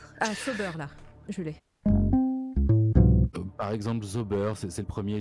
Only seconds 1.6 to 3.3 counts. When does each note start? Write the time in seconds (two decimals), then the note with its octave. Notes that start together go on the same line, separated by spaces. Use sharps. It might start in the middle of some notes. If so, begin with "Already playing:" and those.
1.86 F#1 D#2 G#3
2.13 C4
2.56 C#2
2.69 A2
2.95 C2 G#2 B2 F3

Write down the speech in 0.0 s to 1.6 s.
ah, Sober, là. Je l'ai.